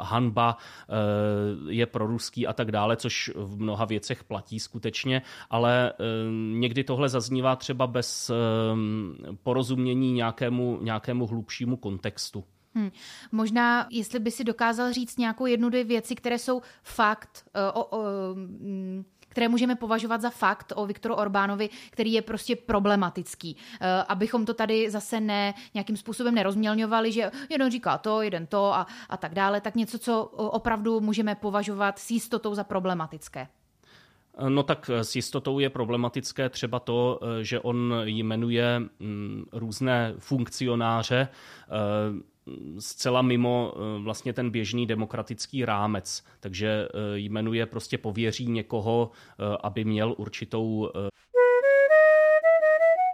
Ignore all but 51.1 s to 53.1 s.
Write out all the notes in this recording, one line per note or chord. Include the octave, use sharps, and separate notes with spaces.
B4
C#5
D#5
E5
D#5
E5
F#5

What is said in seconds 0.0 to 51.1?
hanba eh, je proruský a tak dále, což v mnoha věcech platí skutečně, ale někdy tohle zaznívá třeba bez porozumění nějakému, nějakému hlubšímu kontextu. Hmm. Možná, jestli by si dokázal říct nějakou jednu, dvě věci, které jsou fakt, o, o, mm, které můžeme považovat za fakt o Viktoru Orbánovi, který je prostě problematický. Eh, abychom to tady zase ne nějakým způsobem nerozmělňovali, že jeden říká to, jeden to a, a tak dále, tak něco, co opravdu můžeme považovat s jistotou za problematické. No tak s jistotou je problematické třeba to, eh, že on jmenuje mm, různé funkcionáře, eh, zcela mimo eh, vlastně ten běžný demokratický rámec. Takže eh, jmenuje prostě pověří někoho, eh, aby měl určitou